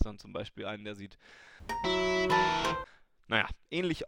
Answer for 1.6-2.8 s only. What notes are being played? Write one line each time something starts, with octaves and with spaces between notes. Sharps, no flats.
A#5
F#3 E4
E3 A#4 A5 B5
C5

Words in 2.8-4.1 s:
naja, ähnlich